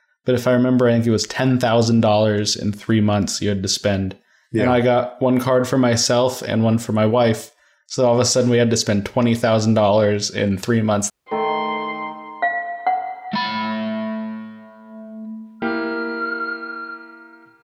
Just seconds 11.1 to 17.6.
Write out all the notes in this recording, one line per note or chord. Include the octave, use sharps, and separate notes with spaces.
D#3 A3 C6
F5
F#5
A3 B5
A#3 E4 G4 F6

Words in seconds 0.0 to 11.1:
But if I remember, I think it was ten thousand dollars in three months you had to spend. Yeah. And I got one card for myself and one for my wife. So all of a sudden we had to spend twenty thousand dollars in three months.